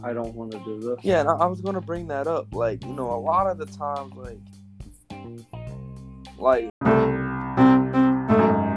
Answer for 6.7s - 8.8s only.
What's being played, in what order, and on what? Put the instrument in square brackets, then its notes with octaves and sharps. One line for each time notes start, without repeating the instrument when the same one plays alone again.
[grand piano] C#3
[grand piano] C2 C3 [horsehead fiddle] A3
[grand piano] C2 C3 [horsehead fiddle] C4
[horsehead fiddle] C4
[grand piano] G#2 [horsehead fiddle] A3
[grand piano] F#2
G#2